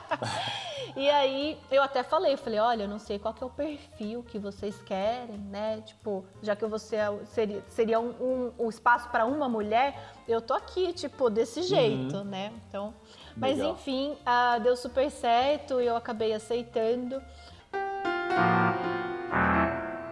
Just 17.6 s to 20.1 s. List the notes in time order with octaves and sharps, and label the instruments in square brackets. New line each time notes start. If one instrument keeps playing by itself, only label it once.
[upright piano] G4
F4
F#4
[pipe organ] A2 F3 A#3 [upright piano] F4
[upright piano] F4
[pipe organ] E2 B2 F#3 A3 C4 [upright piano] F4
[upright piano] E4